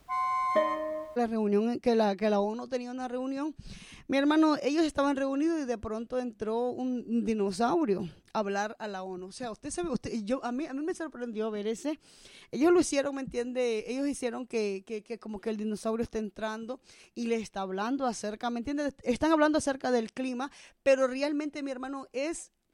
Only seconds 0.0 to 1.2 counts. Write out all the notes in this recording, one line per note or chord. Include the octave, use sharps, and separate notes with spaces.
F#5 C6
D#4 D5 D#5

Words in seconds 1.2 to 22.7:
la reunión, que la, que la ONU tenía una reunión, mi hermano, ellos estaban reunidos y de pronto entró un, dinosaurio a hablar a la ONU. O sea, usted sabe, usted, yo, a mí, a mí me sorprendió ver ese. Ellos lo hicieron, ¿me entiende? Ellos hicieron que, que, que como que el dinosaurio está entrando y le está hablando acerca, ¿me entiende? Están hablando acerca del clima, pero realmente, mi hermano, es